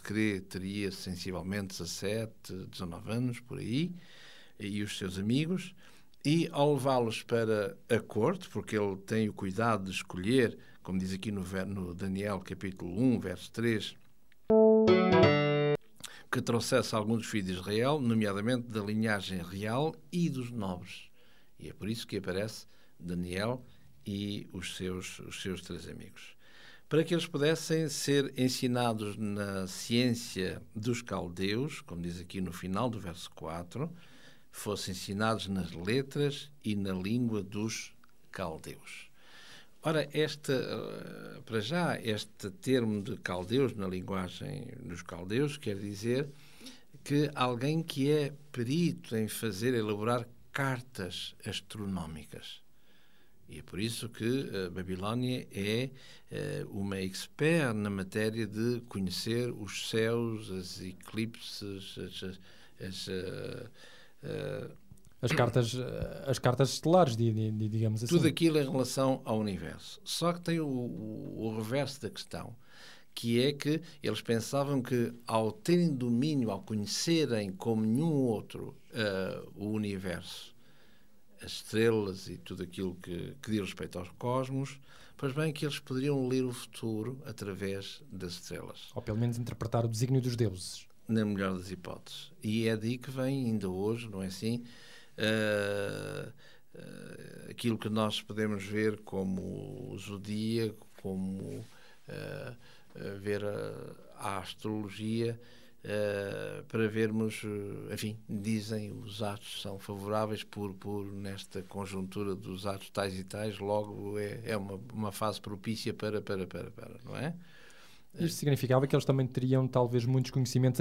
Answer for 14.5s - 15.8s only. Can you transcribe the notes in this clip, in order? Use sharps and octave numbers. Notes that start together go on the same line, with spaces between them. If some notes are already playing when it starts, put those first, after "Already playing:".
Already playing: A3
F#3
E3
D3